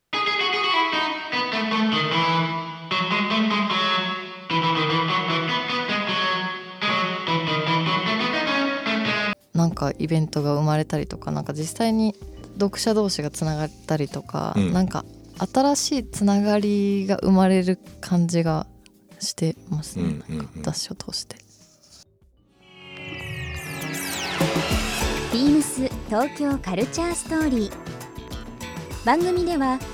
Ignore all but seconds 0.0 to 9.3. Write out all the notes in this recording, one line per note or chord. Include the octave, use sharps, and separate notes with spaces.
G#4
G#4
F#4
G#4
F#4
E4
D#4
B3
A3
A3
D#3
E3
F#3
G#3
A3
G#3
F#3
E3
E3
D#3
E3
F#3
E3
B3
B3
G#3
F#3
G#3
F#3
E3
D#3
E3
F#3
A3
B3
D#4
C#4
A3
G#3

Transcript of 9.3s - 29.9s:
うなんかイベントが生まれたりとかなんか実際に読者同士がつながったりとか、うん。なんか新しいつながりが生まれる感じがしてますね、うんうんうん。なんか雑誌を通して。ビームス東京カルチャーストーリー。番組では